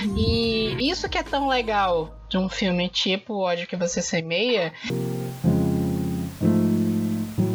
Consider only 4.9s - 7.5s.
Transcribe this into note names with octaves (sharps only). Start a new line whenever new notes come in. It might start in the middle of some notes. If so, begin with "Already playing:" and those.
Already playing: C3 F3 A#3
F2 C#3 F3 G#3
G#2 F3 A3
A2 F#3